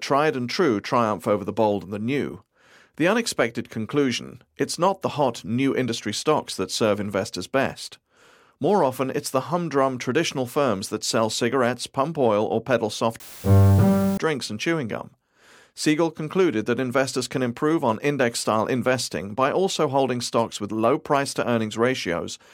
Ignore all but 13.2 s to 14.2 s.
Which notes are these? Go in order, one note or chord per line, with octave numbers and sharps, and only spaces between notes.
G2
G3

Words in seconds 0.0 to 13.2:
Tried and True Triumph Over the Bold and the New. The unexpected conclusion it's not the hot new industry stocks that serve investors best. More often, it's the humdrum traditional firms that sell cigarettes, pump oil, or peddle soft